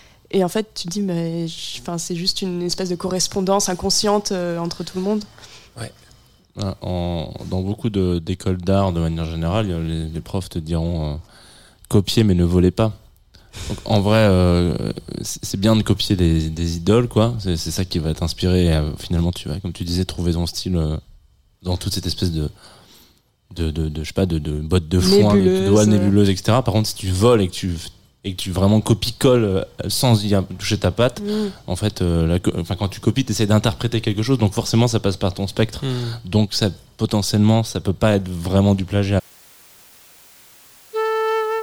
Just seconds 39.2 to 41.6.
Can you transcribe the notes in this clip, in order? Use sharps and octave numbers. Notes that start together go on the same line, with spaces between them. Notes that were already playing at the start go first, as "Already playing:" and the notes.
A4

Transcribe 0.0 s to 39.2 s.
Et en fait, tu te dis, mais enfin, c'est juste une espèce de correspondance inconsciente euh, entre tout le monde. Ouais. En, dans beaucoup d'écoles d'art, de manière générale, les, les profs te diront euh, copier mais ne volez pas. Donc, en vrai, euh, c'est bien de copier des, des idoles, quoi. C'est ça qui va t'inspirer. Euh, finalement, tu vas, comme tu disais, trouver ton style dans toute cette espèce de de, de, de je sais pas, de, de bottes de foin, de doigts nébuleuses, etc. Par contre, si tu voles et que tu et que tu vraiment copie-colle euh, sans y toucher ta patte, mm. en fait, euh, enfin, quand tu copies, tu essaies d'interpréter quelque chose, donc forcément ça passe par ton spectre. Mm. Donc ça, potentiellement, ça peut pas être vraiment du plagiat.